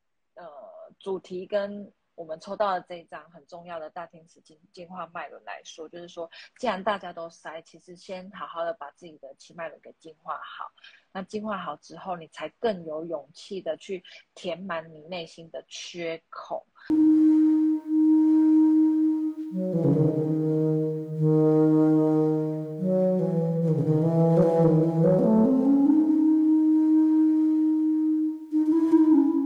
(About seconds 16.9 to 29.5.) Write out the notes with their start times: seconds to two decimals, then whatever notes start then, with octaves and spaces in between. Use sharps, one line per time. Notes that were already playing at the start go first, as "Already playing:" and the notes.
Already playing: D#4
17.89 D#4
19.52 F#3
19.73 E3
19.84 C#3
19.93 D#3
20.13 D#3
21.16 D#3
22.79 F#3
23.19 E3
23.61 E3
23.68 D#3
23.76 C#3
23.84 D#3
24.02 E3
24.37 F#3
24.43 E3
24.63 D#3
24.83 E3
25.04 F#3
25.19 C4
25.24 A3
25.45 C4
25.65 C#4
25.86 D#4
26.06 D#4
28.52 D#4
28.66 D#4
28.72 E4
28.92 D#4
29.12 C#4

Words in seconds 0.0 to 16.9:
呃主题跟我们抽到的这一张很重要的大天使进进化脉轮来说，就是说，既然大家都塞，其实先好好的把自己的气脉轮给净化好。那净化好之后，你才更有勇气的去填满你内心的缺口。